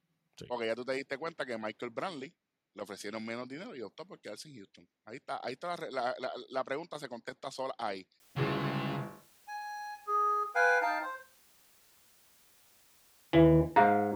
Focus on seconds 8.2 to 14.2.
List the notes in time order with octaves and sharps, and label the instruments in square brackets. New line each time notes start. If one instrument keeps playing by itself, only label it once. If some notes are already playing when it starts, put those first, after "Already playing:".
[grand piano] D1 G1 [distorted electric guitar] C#3 G#3
[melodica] G#5
G#4
B4 F5 G5 G#5
D#4 F5 G5 A5
C5
[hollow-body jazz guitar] D#2 [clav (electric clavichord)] E3
[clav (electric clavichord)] G#2 [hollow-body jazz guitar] F5 A#5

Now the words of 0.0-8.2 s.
Porque ya tú te diste cuenta que Michael Brantley le ofrecieron menos dinero y optó por quedarse en Houston. Ahí está, ahí está la, la- la- pregunta se contesta sola ahí.